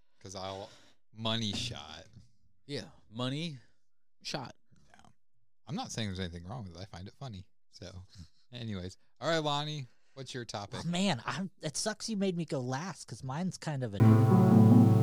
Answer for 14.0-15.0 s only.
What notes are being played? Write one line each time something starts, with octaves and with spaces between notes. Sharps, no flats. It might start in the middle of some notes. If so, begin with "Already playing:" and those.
Already playing: A2 C3
A3
F#3
A2
A2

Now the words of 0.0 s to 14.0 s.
because I'll money shot. Yeah, money shot. I'm not saying there's anything wrong with it. I find it funny. So, anyways, all right, Lonnie, what's your topic? Oh, man, I'm, it sucks you made me go last because mine's kind of a